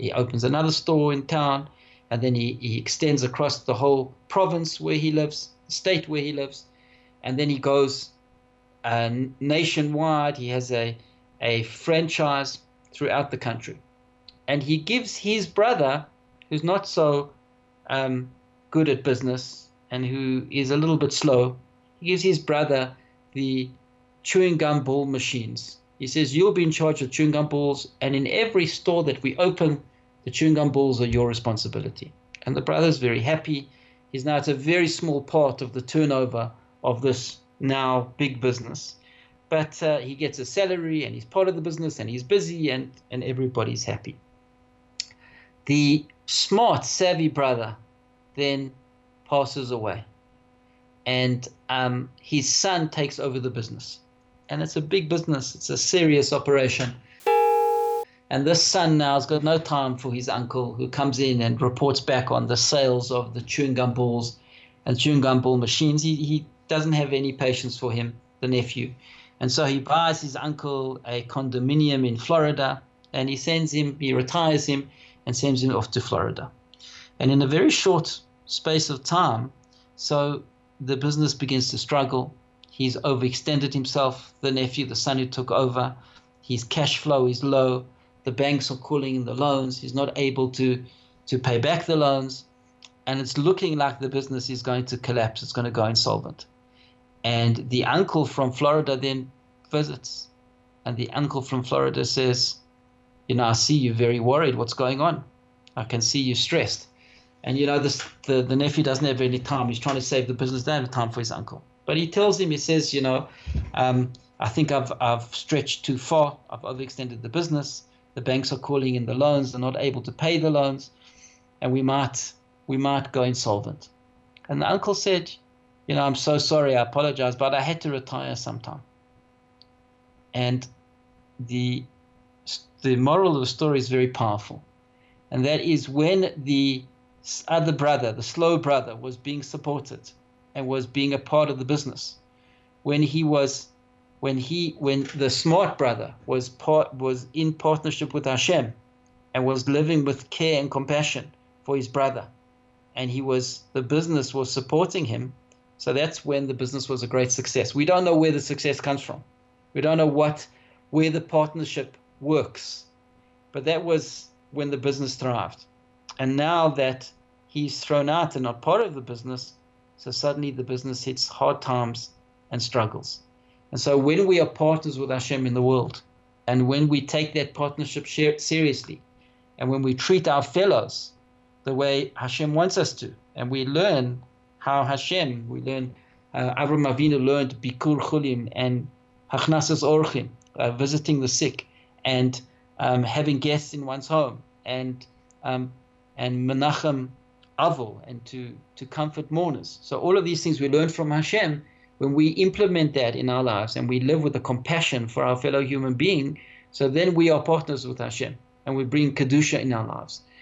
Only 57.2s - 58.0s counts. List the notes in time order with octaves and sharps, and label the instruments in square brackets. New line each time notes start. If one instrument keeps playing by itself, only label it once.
[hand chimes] G#4 A#4 G#5